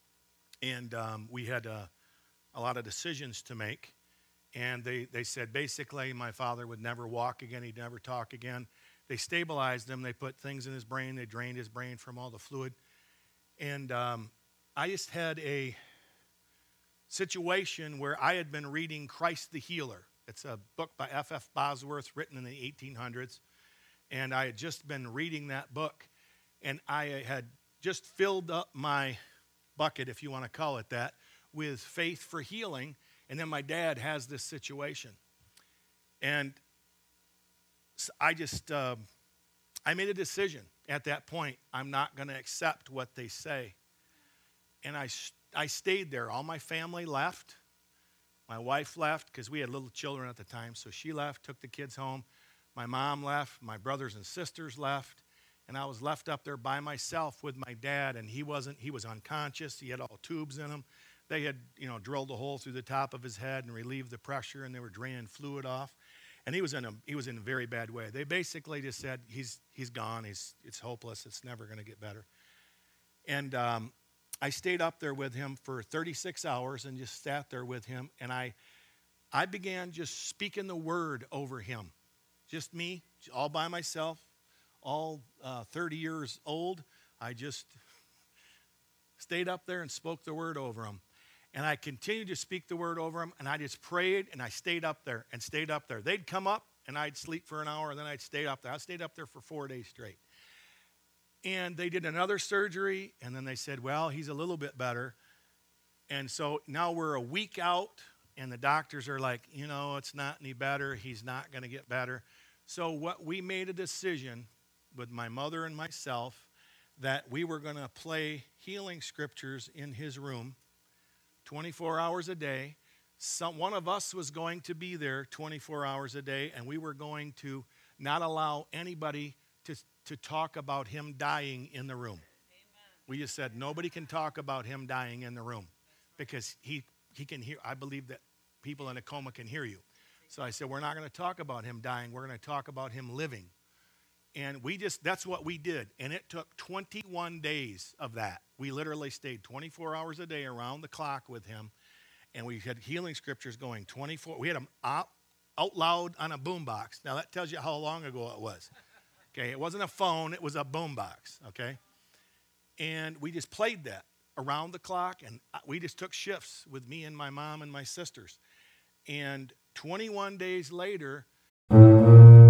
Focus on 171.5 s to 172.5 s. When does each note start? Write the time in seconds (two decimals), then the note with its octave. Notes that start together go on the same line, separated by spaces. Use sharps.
171.71 A2
172.03 A#2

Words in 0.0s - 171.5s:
and um, we had uh, a lot of decisions to make. And they, they said basically my father would never walk again, he'd never talk again. They stabilized him, they put things in his brain, they drained his brain from all the fluid. And um, I just had a situation where I had been reading Christ the Healer. It's a book by F.F. F. Bosworth written in the 1800s. And I had just been reading that book. And I had just filled up my bucket, if you want to call it that, with faith for healing. And then my dad has this situation. And I just, uh, I made a decision at that point. I'm not going to accept what they say. And I, I stayed there. All my family left. My wife left because we had little children at the time. So she left, took the kids home. My mom left. My brothers and sisters left. And I was left up there by myself with my dad. And he wasn't, he was unconscious. He had all tubes in him. They had, you know, drilled a hole through the top of his head and relieved the pressure, and they were draining fluid off. And he was in a, he was in a very bad way. They basically just said, he's, he's gone. He's, it's hopeless. It's never going to get better. And um, I stayed up there with him for 36 hours and just sat there with him. And I, I began just speaking the word over him. Just me, all by myself, all uh, 30 years old. I just stayed up there and spoke the word over him. And I continued to speak the word over him. And I just prayed and I stayed up there and stayed up there. They'd come up and I'd sleep for an hour and then I'd stay up there. I stayed up there for four days straight. And they did another surgery, and then they said, well, he's a little bit better. And so now we're a week out, and the doctors are like, you know, it's not any better. He's not going to get better. So, what we made a decision with my mother and myself that we were going to play healing scriptures in his room 24 hours a day. Some, one of us was going to be there 24 hours a day, and we were going to not allow anybody to to talk about him dying in the room. We just said nobody can talk about him dying in the room because he, he can hear. I believe that people in a coma can hear you. So I said, we're not going to talk about him dying. We're going to talk about him living. And we just, that's what we did. And it took 21 days of that. We literally stayed 24 hours a day around the clock with him. And we had healing scriptures going 24. We had them out, out loud on a boombox. Now that tells you how long ago it was. Okay, it wasn't a phone, it was a boombox, okay? And we just played that around the clock, and we just took shifts with me and my mom and my sisters. And 21 days later,